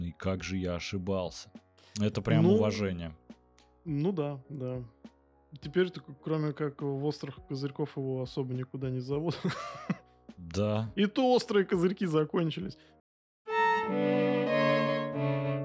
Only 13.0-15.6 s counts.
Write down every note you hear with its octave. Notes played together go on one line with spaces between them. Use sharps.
A4 A5 A#5
C#3 G3 B3 D4
D3 A#3 C#5 D#5 C6
C#3 A3 D4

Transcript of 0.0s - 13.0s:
И как же я ошибался. Это прям ну, уважение. Ну да, да. Теперь, кроме как в острых козырьков, его особо никуда не зовут. Да. И то острые козырьки закончились.